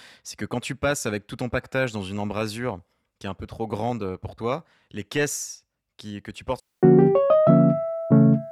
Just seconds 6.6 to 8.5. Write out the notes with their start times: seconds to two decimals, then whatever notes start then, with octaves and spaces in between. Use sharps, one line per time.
6.83 D3 F3 A#3 C#4 F#4
6.99 G4
7.15 C#5
7.30 D#5
7.47 D3 F3 A#3 C#4 E5
8.10 C#3 E3 A3 C#4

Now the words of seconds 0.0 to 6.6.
C'est que quand tu passes avec tout ton pactage dans une embrasure qui est un peu trop grande euh, pour toi, les caisses qui, que tu portes